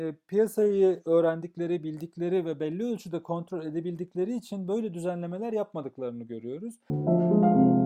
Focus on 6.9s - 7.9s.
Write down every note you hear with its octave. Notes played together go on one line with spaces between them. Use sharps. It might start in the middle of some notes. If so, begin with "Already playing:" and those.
Already playing: D2
F3 E5
G#3
F5
C3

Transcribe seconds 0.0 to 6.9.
piyasayı öğrendikleri, bildikleri ve belli ölçüde kontrol edebildikleri için böyle düzenlemeler yapmadıklarını görüyoruz.